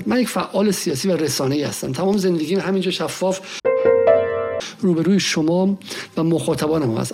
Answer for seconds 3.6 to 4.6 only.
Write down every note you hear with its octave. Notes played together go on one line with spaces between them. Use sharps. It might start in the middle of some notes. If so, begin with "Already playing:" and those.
A#4 C5
A#4 C5
D5 E5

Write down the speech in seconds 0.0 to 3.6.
من یک فعال سیاسی و رسانه‌ای هستم. تمام زندگیم همینجا شفاف